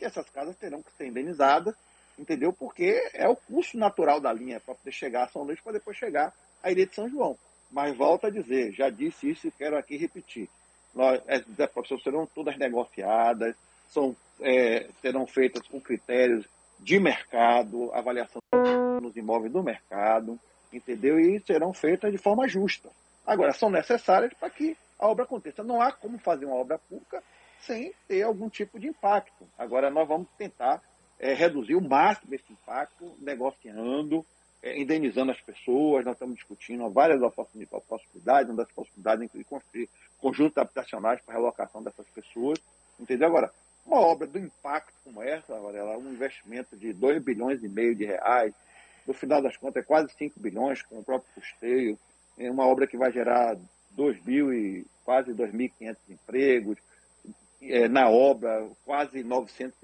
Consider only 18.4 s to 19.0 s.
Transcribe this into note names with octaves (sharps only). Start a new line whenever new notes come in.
B3